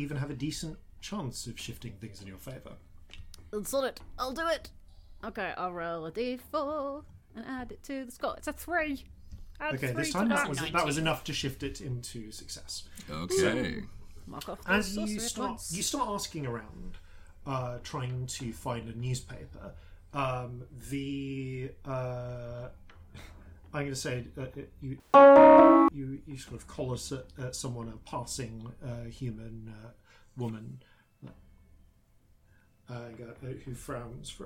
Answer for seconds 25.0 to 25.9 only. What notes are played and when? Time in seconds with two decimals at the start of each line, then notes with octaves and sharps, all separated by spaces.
25.14 C#4
25.36 D#4
25.58 E4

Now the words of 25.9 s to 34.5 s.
you you sort of collar s- uh, someone a passing uh, human uh, woman uh, go- uh, who frowns for